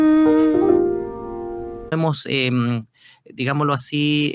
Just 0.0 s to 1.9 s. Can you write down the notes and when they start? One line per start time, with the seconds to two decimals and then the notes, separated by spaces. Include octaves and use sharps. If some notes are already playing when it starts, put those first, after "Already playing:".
Already playing: D#4
0.26 A#4
0.54 F4
0.61 G4
0.69 F4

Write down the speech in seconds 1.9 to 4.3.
hemos... Em, digámoslo así,